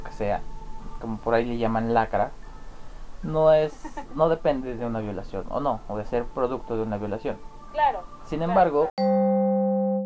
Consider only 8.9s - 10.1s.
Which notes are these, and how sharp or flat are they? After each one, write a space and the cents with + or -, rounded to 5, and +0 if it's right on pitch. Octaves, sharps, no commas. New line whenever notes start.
G3 +0 C5 +0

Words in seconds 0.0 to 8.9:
que sea, como por ahí le llaman lacra, no es, no depende de una violación o no, o de ser producto de una violación. Claro. Sin claro, embargo,